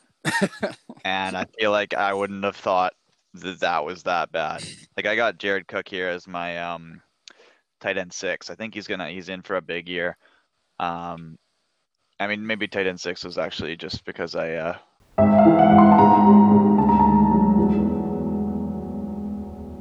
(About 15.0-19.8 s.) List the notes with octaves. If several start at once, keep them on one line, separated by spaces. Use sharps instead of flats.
G#1 E5
F5
E3
F#5
G#1
C6
A5
G#2 A#5
G3
G#2
D2 A5
A#5
A5
D#3
F#3
E2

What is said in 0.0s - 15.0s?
and I feel like I wouldn't have thought that that was that bad. Like I got Jared Cook here as my um tight end six. I think he's gonna he's in for a big year. Um I mean maybe tight end six was actually just because I uh